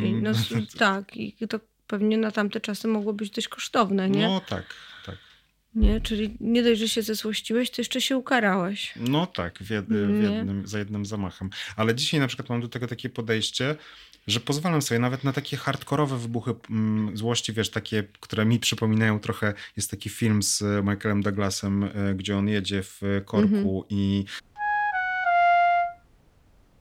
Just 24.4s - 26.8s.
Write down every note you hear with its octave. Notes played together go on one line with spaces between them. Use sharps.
G#5
F#5
F5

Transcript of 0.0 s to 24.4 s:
zepsułem- No, s- tak, i to pewnie na tamte czasy mogło być dość kosztowne, nie? No tak, tak. Nie? Czyli nie dość, że się zesłościłeś, to jeszcze się ukarałeś. No tak, w jed, w Nie. jednym, za jednym zamachem. Ale dzisiaj na przykład mam do tego takie podejście, że pozwalam sobie nawet na takie hardkorowe wybuchy mm, złości, wiesz, takie, które mi przypominają trochę, jest taki film z e, Michaelem Douglasem, e, gdzie on jedzie w korku i